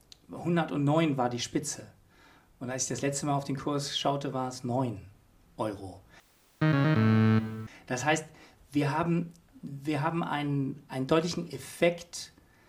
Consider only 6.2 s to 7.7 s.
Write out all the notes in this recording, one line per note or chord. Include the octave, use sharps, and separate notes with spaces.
D#3
C#3
D#3
A2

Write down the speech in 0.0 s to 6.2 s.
109 war die Spitze. Und als ich das letzte Mal auf den Kurs schaute, war es 9 Euro.